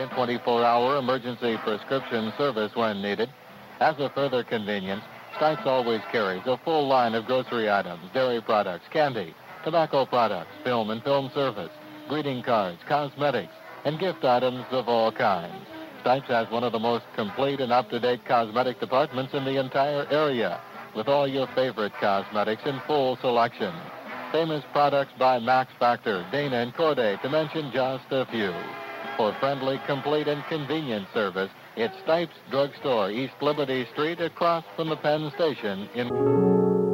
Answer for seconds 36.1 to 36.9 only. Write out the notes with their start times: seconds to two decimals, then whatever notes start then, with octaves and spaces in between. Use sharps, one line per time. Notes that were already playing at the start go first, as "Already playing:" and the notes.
Already playing: B2 G#4
36.19 C#4
36.26 A4
36.36 F#3